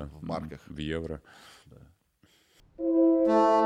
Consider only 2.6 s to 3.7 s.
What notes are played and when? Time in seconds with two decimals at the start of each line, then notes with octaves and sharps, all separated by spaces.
2.80 E4 C5
3.28 A3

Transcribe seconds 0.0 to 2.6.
В марках. В евро.